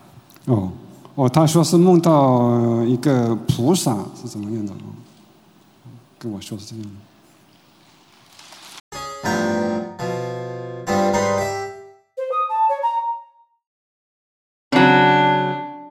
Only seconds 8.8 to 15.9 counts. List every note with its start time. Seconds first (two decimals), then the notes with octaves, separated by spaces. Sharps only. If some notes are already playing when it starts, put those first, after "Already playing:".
8.92 C#4 G#4
9.24 A1 G2 F3 B3 G5 A#5
9.99 B2 F3
10.87 G2 G3 B3 C4 F4
11.13 G#2 G3 D#4 B4 C6
11.38 G4 E5
12.17 C5
12.31 D#6
12.49 A5
12.69 C#5
12.82 A#5
14.72 C#3 F#3 C4 D4